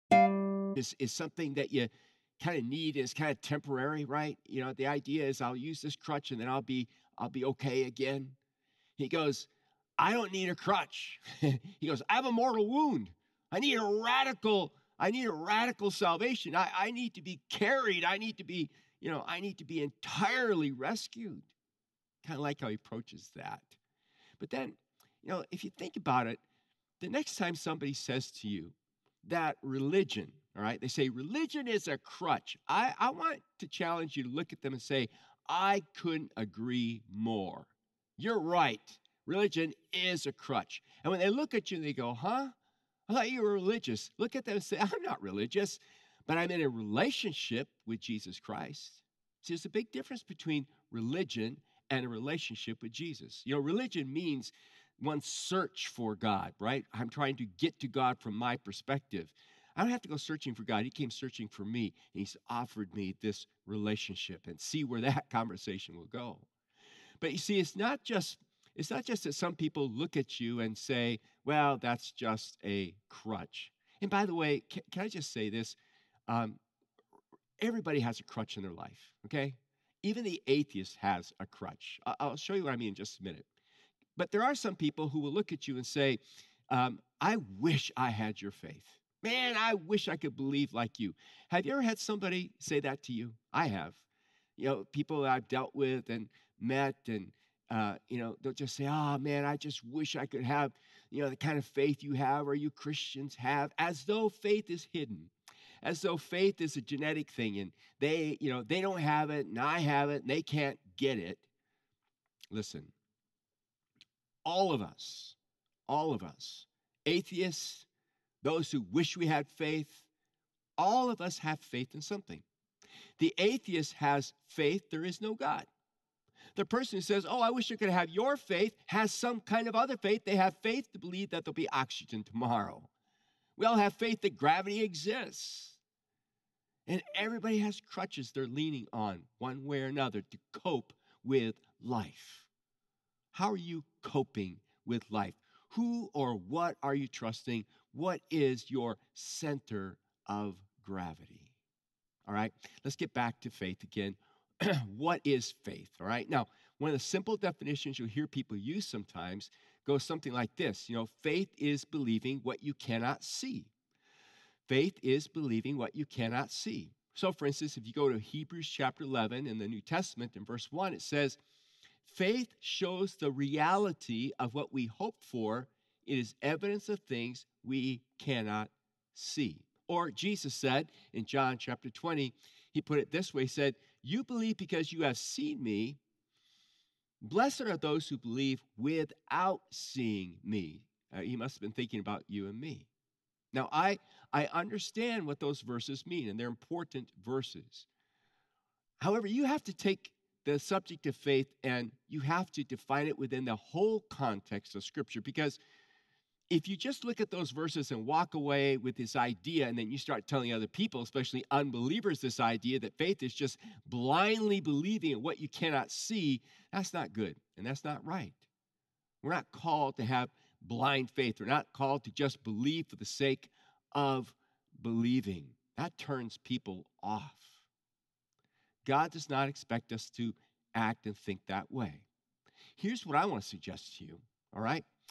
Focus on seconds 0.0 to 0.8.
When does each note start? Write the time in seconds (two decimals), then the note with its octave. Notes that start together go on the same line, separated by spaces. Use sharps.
0.11 G3 F5